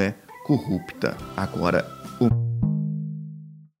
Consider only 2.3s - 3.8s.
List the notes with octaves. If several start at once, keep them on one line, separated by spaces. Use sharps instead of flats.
A#2
D#3 G#3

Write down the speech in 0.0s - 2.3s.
é corrupta. Agora, o